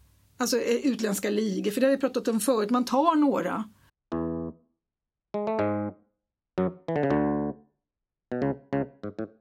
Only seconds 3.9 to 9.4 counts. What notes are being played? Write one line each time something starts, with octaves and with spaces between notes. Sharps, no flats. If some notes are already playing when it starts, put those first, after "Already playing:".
E2 E3
G#3
A3
G#2 G#3
F#2 F#3
E3
D3
C#3
D2 D3
B2
C#2 C#3
C#2 C#3
G#2
A2